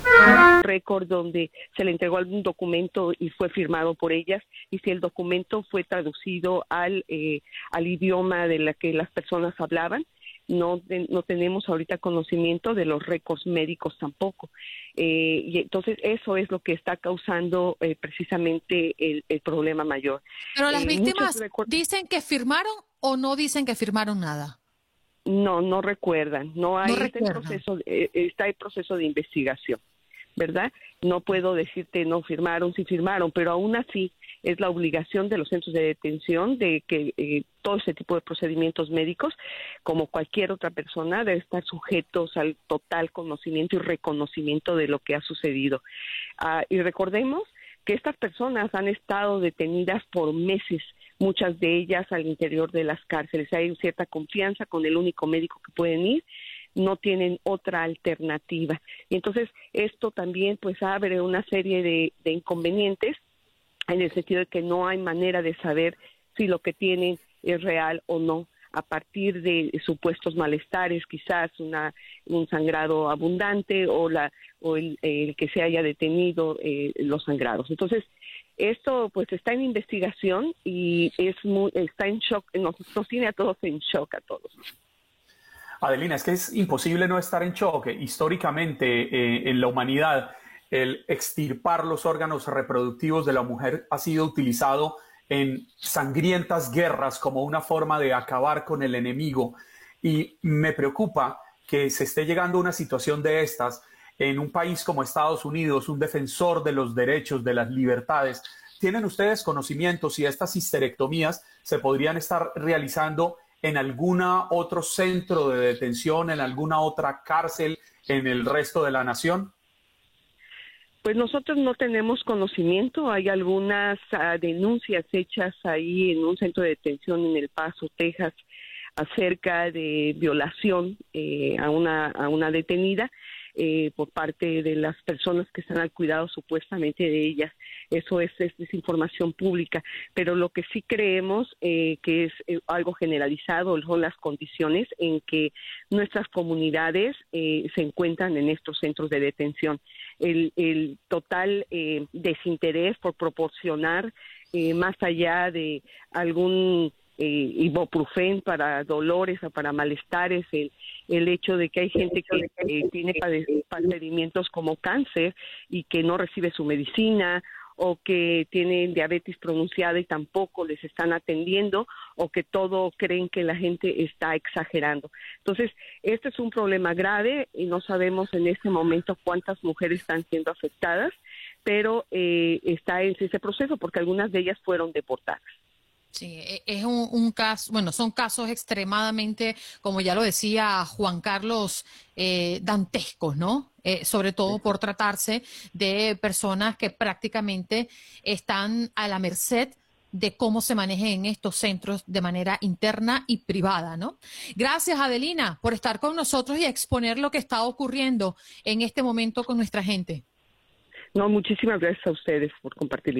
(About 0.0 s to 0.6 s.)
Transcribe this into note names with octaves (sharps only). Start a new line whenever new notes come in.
B4
A#4
G#3
B3
F4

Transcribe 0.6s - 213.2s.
récord donde se le entregó algún documento y fue firmado por ellas y si el documento fue traducido al, eh, al idioma de la que las personas hablaban. No, no tenemos ahorita conocimiento de los récords médicos tampoco. Eh, y entonces eso es lo que está causando eh, precisamente el, problema mayor. Pero las víctimas dicen que firmaron o no dicen que firmaron nada. No, no recuerdan. No hay este proceso, eh, está el proceso de investigación, ¿verdad? No puedo decirte no firmaron, sí firmaron, pero aún así es la obligación de los centros de detención de que eh, todo ese tipo de procedimientos médicos, como cualquier otra persona, debe estar sujetos al total conocimiento y reconocimiento de lo que ha sucedido. Ah, y recordemos que estas personas han estado detenidas por meses muchas de ellas al interior de las cárceles. Hay cierta confianza con el único médico que pueden ir, no tienen otra alternativa. Y entonces esto también pues abre una serie de, inconvenientes en el sentido de que no hay manera de saber si lo que tienen es real o no a partir de supuestos malestares, quizás una, un sangrado abundante o, la, o el, que se haya detenido eh, los sangrados. Entonces, esto pues está en investigación y es muy, está en shock, nos, tiene a todos en shock a todos. Adelina, es que es imposible no estar en shock. Históricamente eh, en la humanidad el extirpar los órganos reproductivos de la mujer ha sido utilizado en sangrientas guerras como una forma de acabar con el enemigo. Y me preocupa que se esté llegando a una situación de estas en un país como Estados Unidos, un defensor de los derechos, de las libertades. ¿Tienen ustedes conocimiento si estas histerectomías se podrían estar realizando en algún otro centro de detención, en alguna otra cárcel en el resto de la nación? Pues nosotros no tenemos conocimiento. Hay algunas ah, denuncias hechas ahí en un centro de detención en El Paso, Texas, acerca de violación eh, a, una, a una detenida eh, por parte de las personas que están al cuidado supuestamente de ellas. Eso es, es, información pública. Pero lo que sí creemos eh, que es eh, algo generalizado son las condiciones en que nuestras comunidades se encuentran en estos centros de detención. El, el total desinterés por proporcionar más allá de algún eh, ibuprofen para dolores o para malestares, el, el hecho de que hay gente que tiene padecimientos como cáncer y que no recibe su medicina o que tienen diabetes pronunciada y tampoco les están atendiendo o que todo creen que la gente está exagerando. Entonces, este es un problema grave y no sabemos en este momento cuántas mujeres están siendo afectadas, pero eh, está en ese proceso porque algunas de ellas fueron deportadas. Sí, e, es un, caso, bueno, son casos extremadamente, como ya lo decía Juan Carlos, eh, dantescos, ¿no? Eh, sobre todo por tratarse de personas que prácticamente están a la merced de cómo se manejen en estos centros de manera interna y privada, ¿no? Gracias, Adelina, por estar con nosotros y exponer lo que está ocurriendo en este momento con nuestra gente. No, muchísimas gracias a ustedes por compartir la